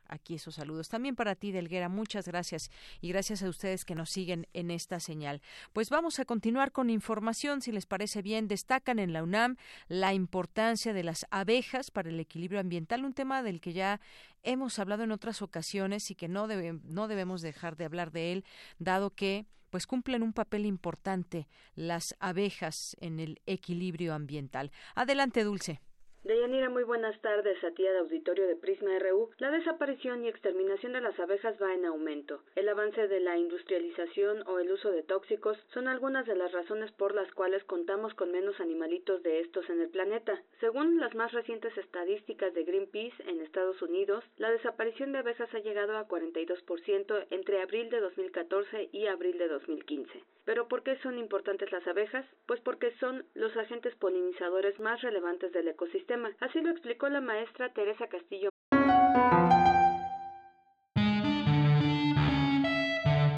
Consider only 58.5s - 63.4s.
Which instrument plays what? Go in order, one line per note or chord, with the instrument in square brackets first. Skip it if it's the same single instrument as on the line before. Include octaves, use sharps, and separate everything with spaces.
[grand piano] C#4
F#5
B3
F3
G5
G5
[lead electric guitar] G#3
D4
D3
D4
D2
C#4
E5
D3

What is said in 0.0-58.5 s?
aquí esos saludos. También para ti, Delguera, muchas gracias y gracias a ustedes que nos siguen en esta señal. Pues vamos a continuar con información, si les parece bien. Destacan en la UNAM la importancia de las abejas para el equilibrio ambiental, un tema del que ya hemos hablado en otras ocasiones y que no, no debemos dejar de hablar de él, dado que pues cumplen un papel importante las abejas en el equilibrio ambiental. Adelante, Dulce. Deyanira, muy buenas tardes a ti al auditorio de Prisma RU. La desaparición y exterminación de las abejas va en aumento. El avance de la industrialización o el uso de tóxicos son algunas de las razones por las cuales contamos con menos animalitos de estos en el planeta. Según las más recientes estadísticas de Greenpeace en Estados Unidos, la desaparición de abejas ha llegado a 42% entre abril de 2014 y abril de 2015. ¿Pero por qué son importantes las abejas? Pues porque son los agentes polinizadores más relevantes del ecosistema. Así lo explicó la maestra Teresa Castillo